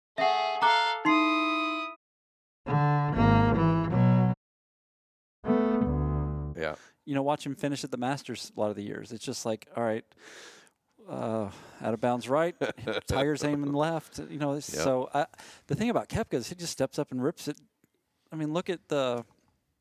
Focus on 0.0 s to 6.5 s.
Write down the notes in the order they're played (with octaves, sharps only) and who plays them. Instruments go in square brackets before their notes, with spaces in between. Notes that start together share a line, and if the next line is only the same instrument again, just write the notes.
[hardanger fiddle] A3 G#4 [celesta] E5 F#5
[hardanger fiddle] A4 F5 [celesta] A#5 D6 F#6
[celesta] D#4 C6 C7 [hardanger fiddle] E4 D#6
[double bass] D3
G#1 A#3
E3
B2 F#3
A3 B3
D2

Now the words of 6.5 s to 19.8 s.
Yeah. You know, watch him finish at the Masters a lot of the years. It's just like, all right, uh, out of bounds right, Tiger's aiming left. You know, Yep. so I, the thing about Koepka is he just steps up and rips it. I mean, look at the.